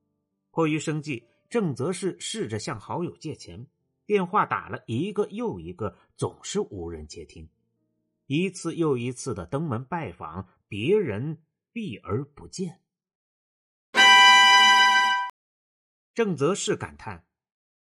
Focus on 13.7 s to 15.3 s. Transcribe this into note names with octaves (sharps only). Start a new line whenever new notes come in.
G5 B5